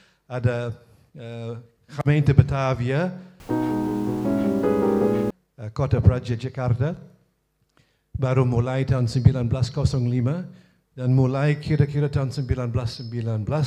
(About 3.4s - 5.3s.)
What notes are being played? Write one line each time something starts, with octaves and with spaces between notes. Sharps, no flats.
B2 D#4
G#3
G#3
B2
G#2 C#4 E4
G3
G#2 G#4 B4
G#2 G4 A#4
A#2 G#4 B4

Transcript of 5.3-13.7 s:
uh, kota Praja Jakarta, baru mulai tahun 1905 dan mulai kira-kira tahun 1919